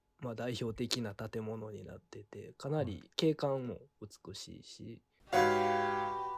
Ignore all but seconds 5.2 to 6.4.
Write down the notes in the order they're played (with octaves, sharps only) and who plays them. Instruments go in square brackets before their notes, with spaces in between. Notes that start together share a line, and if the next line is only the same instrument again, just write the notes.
[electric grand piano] G#2 C#5 F5 [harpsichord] F#4 B4 [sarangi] G4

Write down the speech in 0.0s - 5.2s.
まあ、代表的な建物になっててかなり景観も美しいし